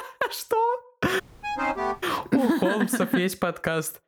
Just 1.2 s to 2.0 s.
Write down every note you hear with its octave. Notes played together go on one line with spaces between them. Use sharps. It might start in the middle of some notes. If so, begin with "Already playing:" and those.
G#5
C4 C#4 D#4 C5
A3 B3 G4